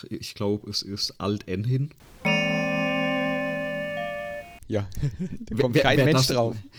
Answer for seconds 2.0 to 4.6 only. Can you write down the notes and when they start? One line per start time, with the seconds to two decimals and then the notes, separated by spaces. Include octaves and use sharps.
2.25 E3 G#3 A#3 C4 D5 C#7 D#7 F7
3.97 F5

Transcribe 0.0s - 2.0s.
Ich glaube, es ist Alt-N hin.